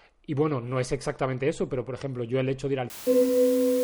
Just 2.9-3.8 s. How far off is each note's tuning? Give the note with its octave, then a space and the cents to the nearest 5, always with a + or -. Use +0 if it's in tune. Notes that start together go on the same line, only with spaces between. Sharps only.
C4 +0 B4 +15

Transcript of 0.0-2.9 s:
Y bueno, no es exactamente eso, pero por ejemplo, yo el hecho de ir al